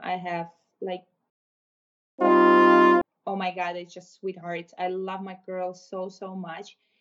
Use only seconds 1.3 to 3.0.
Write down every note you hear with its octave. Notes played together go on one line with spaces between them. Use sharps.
G3 C4 D#4 F4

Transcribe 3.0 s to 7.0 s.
oh my God, it's just sweethearts. I love my girls so so much